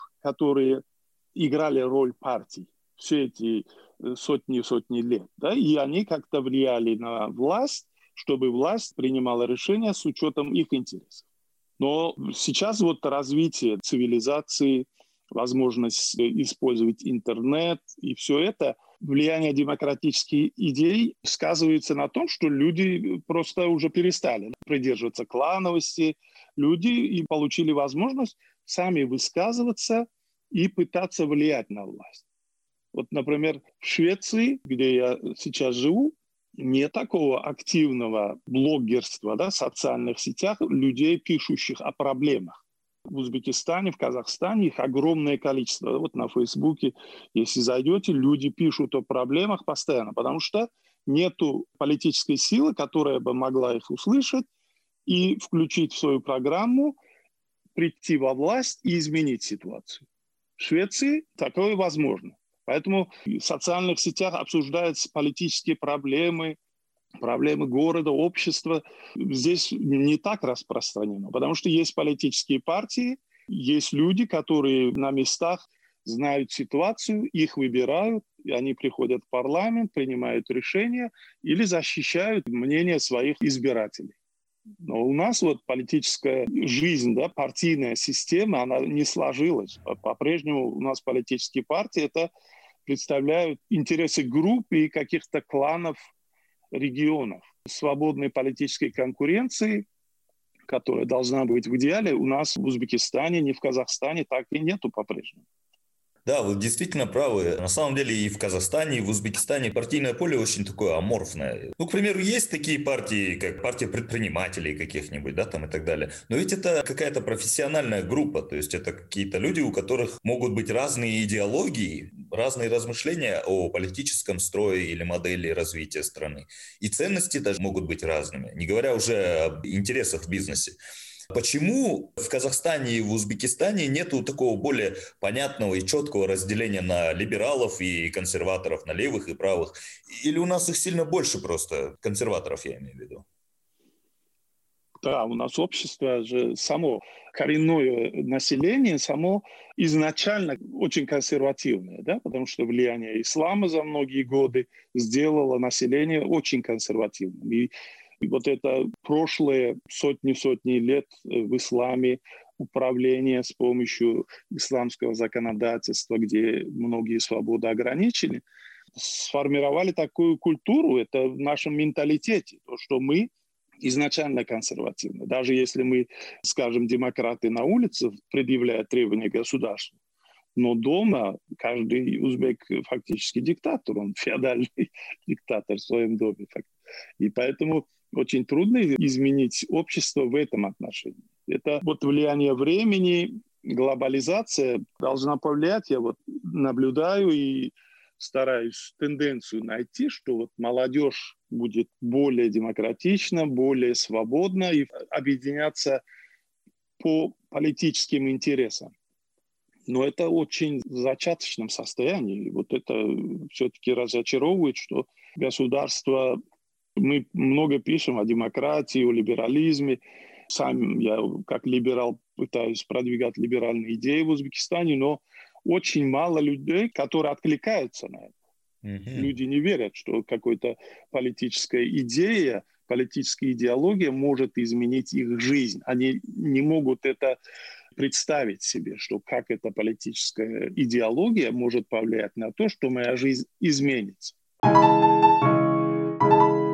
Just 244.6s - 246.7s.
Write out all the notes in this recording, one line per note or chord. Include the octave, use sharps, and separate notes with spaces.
C#3 E3 G#3 G#5
B5
A5
A5
A5
C#3 E3 G#3 C#6
C#3 E3 G#3 B5
A5
B5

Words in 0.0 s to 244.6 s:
которые играли роль партий все эти сотни-сотни лет. Да? И они как-то влияли на власть, чтобы власть принимала решения с учетом их интересов. Но сейчас вот развитие цивилизации, возможность использовать интернет и все это, влияние демократических идей сказывается на том, что люди просто уже перестали придерживаться клановости, люди и получили возможность сами высказываться и пытаться влиять на власть. Вот, например, в Швеции, где я сейчас живу, не такого активного блогерства, да, в социальных сетях людей, пишущих о проблемах. В Узбекистане, в Казахстане их огромное количество. Вот на Фейсбуке, если зайдете, люди пишут о проблемах постоянно, потому что нету политической силы, которая бы могла их услышать и включить в свою программу, прийти во власть и изменить ситуацию. В Швеции такое возможно. Поэтому в социальных сетях обсуждаются политические проблемы, проблемы города, общества. Здесь не так распространено, потому что есть политические партии, есть люди, которые на местах знают ситуацию, их выбирают, и они приходят в парламент, принимают решения или защищают мнение своих избирателей. Но у нас вот политическая жизнь, да, партийная система, она не сложилась. По-прежнему у нас политические партии это представляют интересы групп и каких-то кланов регионов. Свободной политической конкуренции, которая должна быть в идеале, у нас в Узбекистане, не в Казахстане так и нету по-прежнему. Да, вы действительно правы. На самом деле и в Казахстане, и в Узбекистане партийное поле очень такое аморфное. Ну, к примеру, есть такие партии, как партия предпринимателей каких-нибудь, да, там и так далее. Но ведь это какая-то профессиональная группа, то есть это какие-то люди, у которых могут быть разные идеологии, разные размышления о политическом строе или модели развития страны. И ценности даже могут быть разными, не говоря уже об интересах в бизнесе. Почему в Казахстане и в Узбекистане нету такого более понятного и четкого разделения на либералов и консерваторов, на левых и правых? Или у нас их сильно больше просто, консерваторов я имею в виду? Да, у нас общество же само, коренное население само изначально очень консервативное, да, потому что влияние ислама за многие годы сделало население очень консервативным. И и вот это прошлые сотни-сотни лет в исламе управление с помощью исламского законодательства, где многие свободы ограничены, сформировали такую культуру, это в нашем менталитете, то, что мы изначально консервативны. Даже если мы, скажем, демократы на улице предъявляют требования государству, но дома каждый узбек фактически диктатор, он феодальный диктатор в своем доме. И поэтому очень трудно изменить общество в этом отношении. Это вот влияние времени, глобализация должна повлиять. Я вот наблюдаю и стараюсь тенденцию найти, что вот молодежь будет более демократична, более свободна и объединяться по политическим интересам. Но это очень в зачаточном состоянии. Вот это все-таки разочаровывает, что государство мы много пишем о демократии, о либерализме. Сам я как либерал пытаюсь продвигать либеральные идеи в Узбекистане, но очень мало людей, которые откликаются на это. Mm-hmm. Люди не верят, что какая-то политическая идея, политическая идеология может изменить их жизнь. Они не могут это представить себе, что как эта политическая идеология может повлиять на то, что моя жизнь изменится.